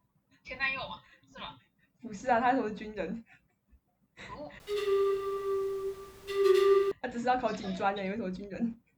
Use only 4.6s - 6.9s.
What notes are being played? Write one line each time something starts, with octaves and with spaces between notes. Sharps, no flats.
G#4
G4
G4
F#4
G4